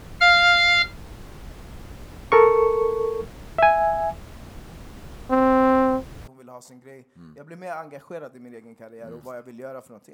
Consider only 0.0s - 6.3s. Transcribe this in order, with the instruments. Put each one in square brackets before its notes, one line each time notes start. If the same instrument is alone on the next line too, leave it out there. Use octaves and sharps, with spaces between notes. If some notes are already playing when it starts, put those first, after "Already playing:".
[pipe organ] F5 F6
[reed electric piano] A4 A#4 C#6
E5 G#5
[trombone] C4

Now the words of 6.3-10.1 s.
hon ville ha sin grej. Jag blev mer engagerad i min egen karriär och vad jag vill göra för någonting.